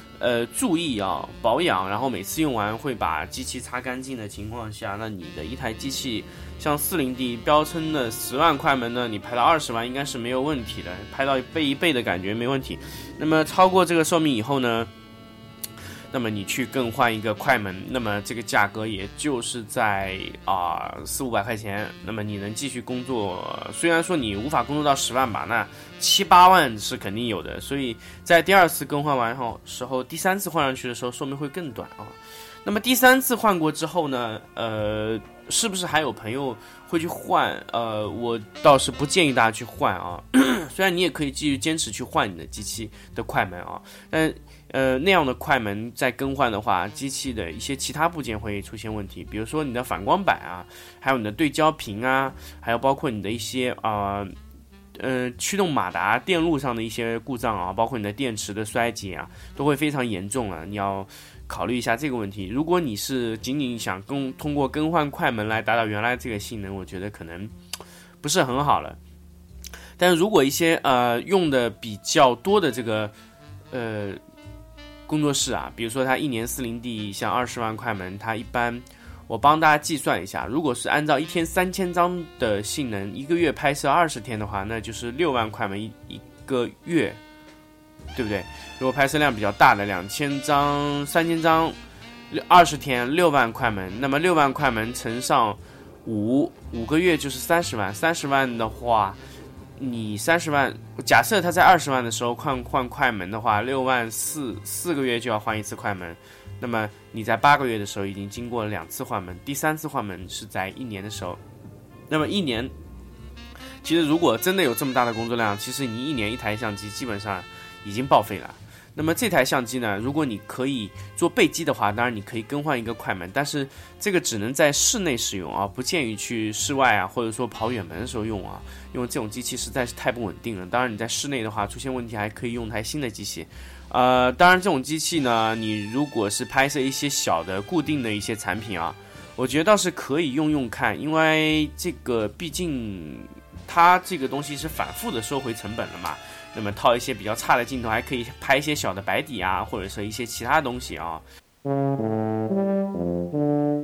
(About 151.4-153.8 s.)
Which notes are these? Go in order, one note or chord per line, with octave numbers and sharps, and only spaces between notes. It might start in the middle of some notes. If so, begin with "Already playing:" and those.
C#3
A2
G3
F2
D3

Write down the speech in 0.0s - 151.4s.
呃，注意啊，保养，然后每次用完会把机器擦干净的情况下，那你的一台机器 像四零 D 标称的十万快门呢，你拍到二十万应该是没有问题的，拍到倍一倍的感觉没问题。那么超过这个寿命以后呢？那么你去更换一个快门，那么这个价格也就是在啊四五百块钱。那么你能继续工作，虽然说你无法工作到十万吧，那七八万是肯定有的。所以在第二次更换完后时候，第三次换上去的时候寿命会更短啊。那么第三次换过之后呢，呃，是不是还有朋友会去换？呃，我倒是不建议大家去换啊。虽然你也可以继续坚持去换你的机器的快门啊，但。呃，那样的快门在更换的话，机器的一些其他部件会出现问题，比如说你的反光板啊，还有你的对焦屏啊，还有包括你的一些啊，呃，驱动马达电路上的一些故障啊，包括你的电池的衰竭啊，都会非常严重啊。你要考虑一下这个问题。如果你是仅仅想更通过更换快门来达到原来这个性能，我觉得可能不是很好了。但如果一些呃用的比较多的这个呃。工作室啊，比如说它一年四零 D 像二十万快门，它一般 我帮大家计算一下，如果是按照一天三千张的性能，一个月拍摄二十天的话，那就是六万块门一一个月，对不对？如果拍摄量比较大的，两千张、三千张，二十天六万块门，那么六万块门乘上五五个月就是三十万，三十万的话，你三十万，假设他在二十万的时候换换快门的话，六万四四个月就要换一次快门。那么你在八个月的时候已经经过了两次换门，第三次换门是在一年的时候。那么一年，其实如果真的有这么大的工作量，其实你一年一台相机基本上已经报废了。那么这台相机呢，如果你可以做备机的话，当然你可以更换一个快门，但是这个只能在室内使用啊，不建议去室外啊，或者说跑远门的时候用啊，因为这种机器实在是太不稳定了。当然你在室内的话出现问题，还可以用台新的机器。呃，当然，这种机器呢，你如果是拍摄一些小的固定的一些产品啊，我觉得倒是可以用用看，因为这个毕竟它这个东西是反复的收回成本了嘛。那么套一些比较差的镜头，还可以拍一些小的白底啊，或者说一些其他东西啊。